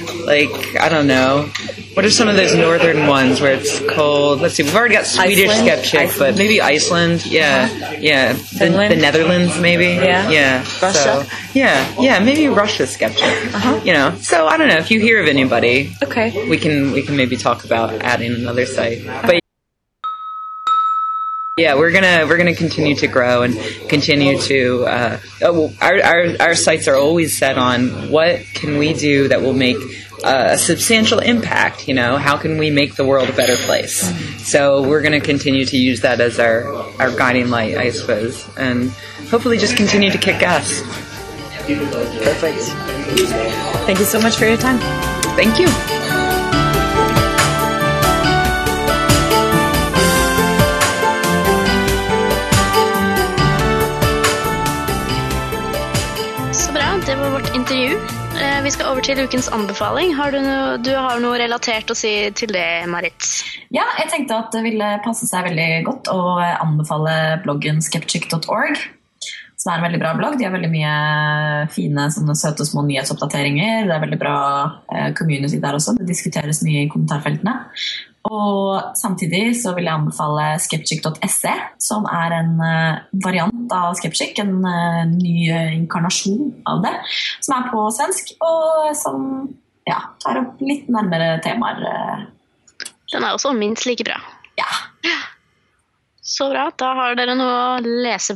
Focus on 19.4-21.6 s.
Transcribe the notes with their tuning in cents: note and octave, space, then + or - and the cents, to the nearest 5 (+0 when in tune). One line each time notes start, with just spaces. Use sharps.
E6 -45
E6 -25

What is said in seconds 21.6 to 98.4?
yeah, we're gonna we're gonna continue to grow and continue to. Uh, oh, our, our our sites are always set on what can we do that will make a substantial impact. You know, how can we make the world a better place? So we're gonna continue to use that as our our guiding light, I suppose, and hopefully just continue to kick ass. Perfect. Thank you so much for your time. Thank you. Så bra, det var vårt intervju. Eh, Vi skal over til ukens anbefaling. Har du, noe, du har noe relatert å si til det, Marit? Ja, jeg tenkte at det ville passe seg veldig godt å anbefale bloggen skeptic.org. Som er en veldig bra blogg. De har veldig mye fine, sånne søte små nyhetsoppdateringer. Det er veldig bra eh, community der også. Det diskuteres mye i kommentarfeltene. Og samtidig så vil jeg anbefale skeptic.se, som er en eh, variant av Skeptic. En eh, ny eh, inkarnasjon av det, som er på svensk, og som ja, tar opp litt nærmere temaer. Den er også minst like bra. Ja. Så bra. Da har dere noe å lese